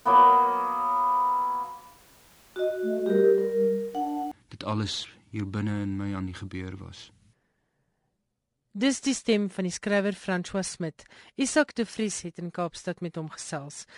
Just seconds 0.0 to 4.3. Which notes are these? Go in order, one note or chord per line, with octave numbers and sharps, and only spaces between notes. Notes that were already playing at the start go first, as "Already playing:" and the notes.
F#3 A#3 B3
F#4 D#5
A3
G3 G4 A#4
A#4
D4 F#5